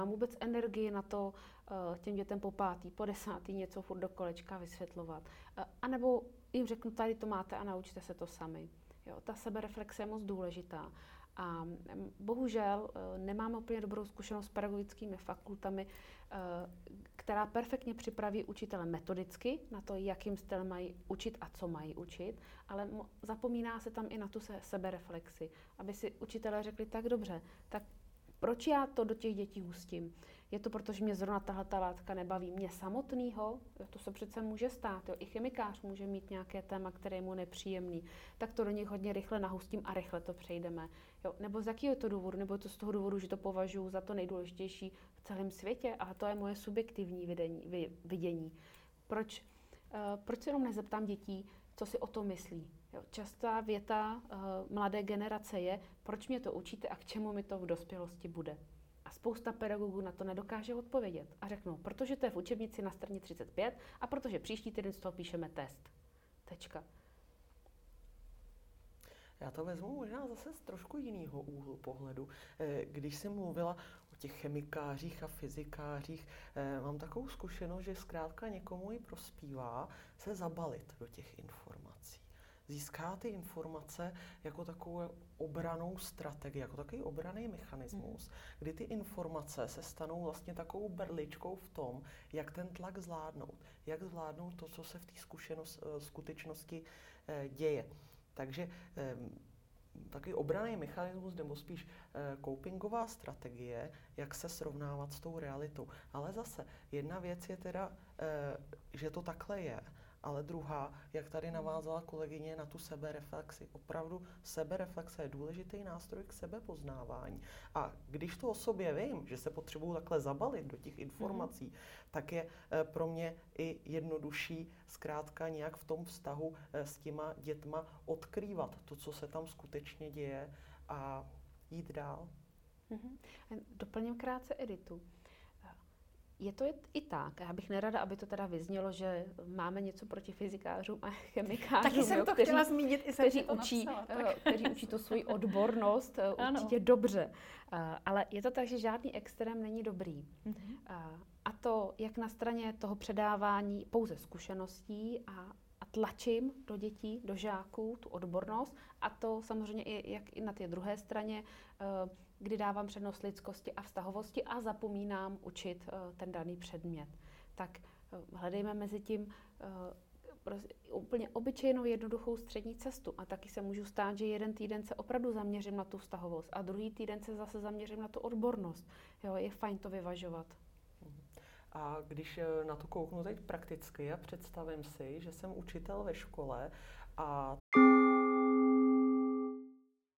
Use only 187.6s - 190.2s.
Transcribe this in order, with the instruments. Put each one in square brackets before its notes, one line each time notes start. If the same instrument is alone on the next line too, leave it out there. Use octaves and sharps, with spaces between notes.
[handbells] C4 G#4 D6 C7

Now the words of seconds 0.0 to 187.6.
Mám vůbec energii na to eh, těm dětem po pátý, po desátý něco furt do kolečka vysvětlovat? Eh, a nebo jim řeknu, tady to máte a naučte se to sami. Jo, ta sebereflexe je moc důležitá. A bohužel e, nemáme úplně dobrou zkušenost s pedagogickými fakultami, e, která perfektně připraví učitele metodicky na to, jakým stylem mají učit a co mají učit, ale zapomíná se tam i na tu sebereflexi, aby si učitelé řekli tak dobře, tak proč já to do těch dětí hustím? Je to proto, že mě zrovna tahle ta látka nebaví mě samotného? To se přece může stát. Jo. I chemikář může mít nějaké téma, které je mu nepříjemný. Tak to do nich hodně rychle nahustím a rychle to přejdeme. Jo. Nebo z jakého to důvodu? Nebo je to z toho důvodu, že to považuji za to nejdůležitější v celém světě? A to je moje subjektivní vidění. Proč, uh, proč se jenom nezeptám dětí, co si o tom myslí? Jo, častá věta uh, mladé generace je, proč mě to učíte a k čemu mi to v dospělosti bude. A spousta pedagogů na to nedokáže odpovědět. A řeknou, protože to je v učebnici na straně 35 a protože příští týden z toho píšeme test. Tečka. Já to vezmu možná zase z trošku jiného úhlu pohledu. Eh, když jsem mluvila o těch chemikářích a fyzikářích, eh, mám takovou zkušenost, že zkrátka někomu i prospívá se zabalit do těch informací získá ty informace jako takovou obranou strategii, jako takový obraný mechanismus, mm. kdy ty informace se stanou vlastně takovou berličkou v tom, jak ten tlak zvládnout, jak zvládnout to, co se v té eh, skutečnosti děje. Takže ehm, takový obraný mechanismus nebo spíš e, copingová strategie, jak se srovnávat s tou realitou. Ale zase, jedna věc je teda, e, že to takhle je, ale druhá, jak tady navázala kolegyně na tu sebereflexi. Opravdu sebereflexe je důležitý nástroj k sebepoznávání. A když to o sobě vím, že se potřebuju takhle zabalit do těch informací, mm-hmm. tak je e, pro mě i jednodušší zkrátka nějak v tom vztahu e, s těma dětma odkrývat to, co se tam skutečně děje a jít dál. Mm-hmm. Doplním krátce editu je to i tak. Já bych nerada, aby to teda vyznělo, že máme něco proti fyzikářům a chemikářům. Taky jsem jo, to kteří, chtěla zmínit, i kteří, to učí, napsala, kteří učí to svoji odbornost ano. určitě dobře. Ale je to tak, že žádný extrém není dobrý. Mm-hmm. A to jak na straně toho předávání pouze zkušeností a tlačím do dětí, do žáků tu odbornost a to samozřejmě i jak i na té druhé straně, eh, kdy dávám přednost lidskosti a vztahovosti a zapomínám učit eh, ten daný předmět. Tak eh, hledejme mezi tím úplně obyčejnou jednoduchou střední cestu. A taky se můžu stát, že jeden týden se opravdu zaměřím na tu vztahovost a druhý týden se zase zaměřím na tu odbornost. Jo, je fajn to vyvažovat. Mm-hmm. A když eh, na to kouknu teď prakticky a představím si, že jsem učitel ve škole a